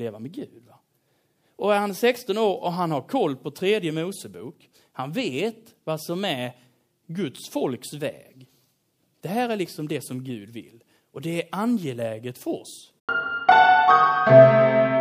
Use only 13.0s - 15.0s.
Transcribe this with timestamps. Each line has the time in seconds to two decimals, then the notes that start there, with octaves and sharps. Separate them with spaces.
13.09 F6
13.49 F#5 A5
13.88 C#6 D#6 G6
14.26 C3 A3